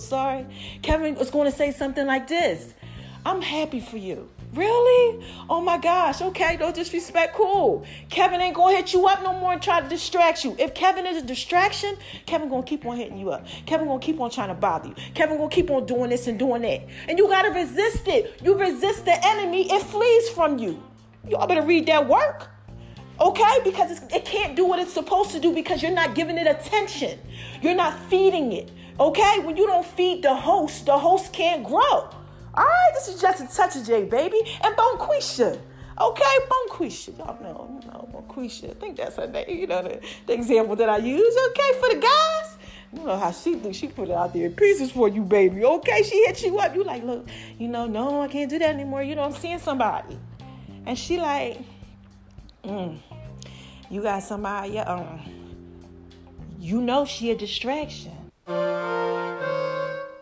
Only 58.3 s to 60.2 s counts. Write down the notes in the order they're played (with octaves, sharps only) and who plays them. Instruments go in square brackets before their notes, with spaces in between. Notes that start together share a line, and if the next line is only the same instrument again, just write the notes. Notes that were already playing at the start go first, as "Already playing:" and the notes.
[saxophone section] F3 [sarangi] D5
[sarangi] A#4
[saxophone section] D#3 C5 [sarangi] C#5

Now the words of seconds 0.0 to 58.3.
sorry. Kevin was going to say something like this I'm happy for you. Really? Oh my gosh. Okay, no disrespect. Cool. Kevin ain't gonna hit you up no more and try to distract you. If Kevin is a distraction, Kevin gonna keep on hitting you up. Kevin gonna keep on trying to bother you. Kevin gonna keep on doing this and doing that. And you gotta resist it. You resist the enemy, it flees from you. Y'all better read that work. Okay? Because it can't do what it's supposed to do because you're not giving it attention. You're not feeding it. Okay? When you don't feed the host, the host can't grow. All right, this is just a touch J, baby. And Bonquisha. Okay, Bonquisha. Y'all know, you know, Bonquisha. I think that's her name. You know, the, the example that I use. Okay, for the guys. You know how she do. She put it out there in pieces for you, baby. Okay, she hit you up. You like, look, you know, no, I can't do that anymore. You know, I'm seeing somebody. And she like, mm, you got somebody, um, you know she a distraction,